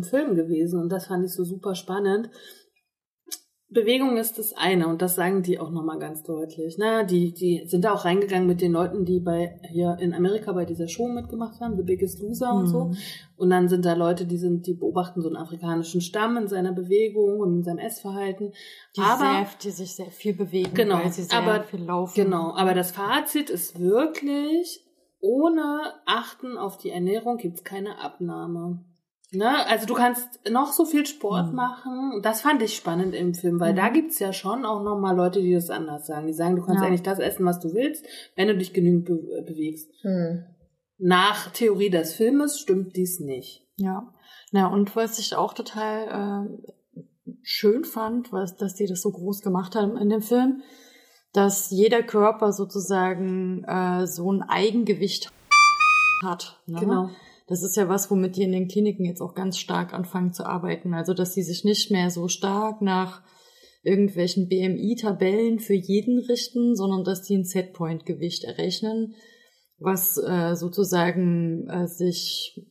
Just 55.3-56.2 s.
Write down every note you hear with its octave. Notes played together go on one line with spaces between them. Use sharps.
D6
D#6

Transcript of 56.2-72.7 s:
hat. Ne? Genau. Das ist ja was, womit die in den Kliniken jetzt auch ganz stark anfangen zu arbeiten. Also, dass die sich nicht mehr so stark nach irgendwelchen BMI-Tabellen für jeden richten, sondern dass die ein Setpoint-Gewicht errechnen, was äh, sozusagen äh, sich,